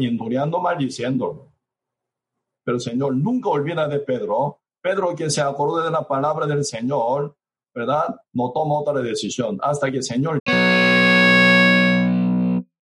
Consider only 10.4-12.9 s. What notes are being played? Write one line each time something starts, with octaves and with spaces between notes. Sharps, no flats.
F#3 B3 C#5